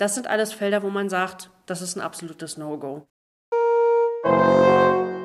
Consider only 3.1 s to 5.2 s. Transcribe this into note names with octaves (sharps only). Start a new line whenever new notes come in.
A#4
F#1 E3 C5
F#4